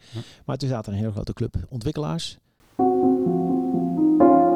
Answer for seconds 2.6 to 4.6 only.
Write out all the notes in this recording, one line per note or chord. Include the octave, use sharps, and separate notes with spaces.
C4 F#4
C4
F3
C4
F3
D#4
C#4 F4